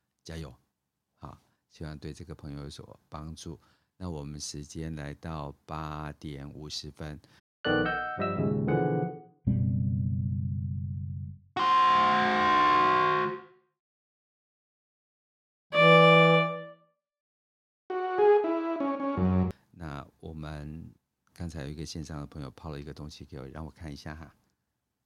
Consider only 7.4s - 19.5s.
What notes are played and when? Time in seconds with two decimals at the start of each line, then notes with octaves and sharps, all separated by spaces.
7.65 A#1 D#3 B3 A4 D5 F#6
7.85 D#5 F#5 E6 G6
8.18 G2 F3 G3 D#5 E5 E6
8.36 D#2 A#2 C#3 G#3
8.67 B2 D3 E3 F3 G#4 F#5
9.47 F#1 B2 G3 C4
11.57 F#4 C5
15.73 E3 D5
17.90 F#4
18.18 G#4
18.44 E4
18.80 C#4
19.00 C#4
19.17 F#2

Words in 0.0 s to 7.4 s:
加油啊！希望对这个朋友有所帮助。那我们时间来到八点五十分，